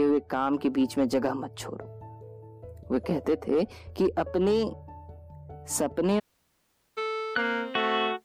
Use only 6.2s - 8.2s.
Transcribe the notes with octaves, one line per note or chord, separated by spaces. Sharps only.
A4
A#3 C4 F#6
A3 F#4